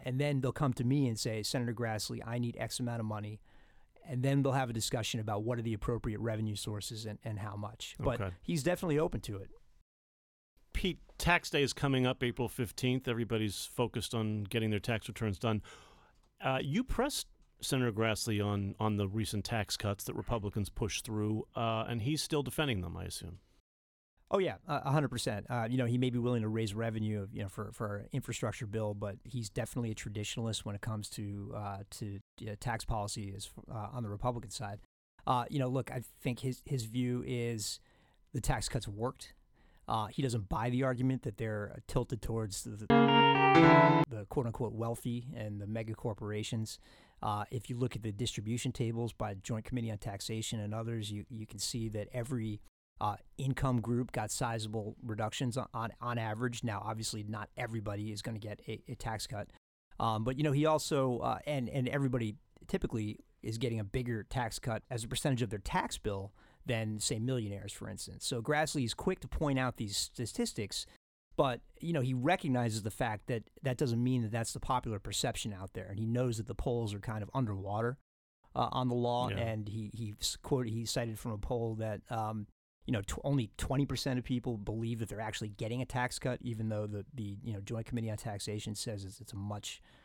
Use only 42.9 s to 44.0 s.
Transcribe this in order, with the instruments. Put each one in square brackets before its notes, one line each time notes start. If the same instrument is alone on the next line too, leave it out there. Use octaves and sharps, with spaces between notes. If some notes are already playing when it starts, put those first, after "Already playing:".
Already playing: [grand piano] C#3 [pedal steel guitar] A#3
[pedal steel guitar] A#4
G4
[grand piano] E3
[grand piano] D3 [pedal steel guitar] E4